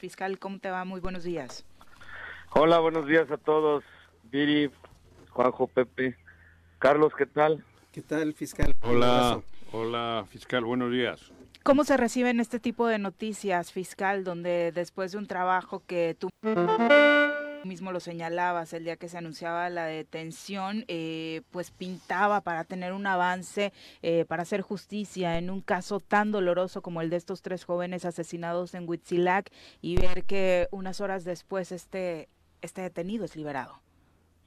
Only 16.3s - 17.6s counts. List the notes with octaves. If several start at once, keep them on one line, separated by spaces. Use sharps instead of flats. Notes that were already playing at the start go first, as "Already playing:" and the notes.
A3
F3
A4
A#3
D4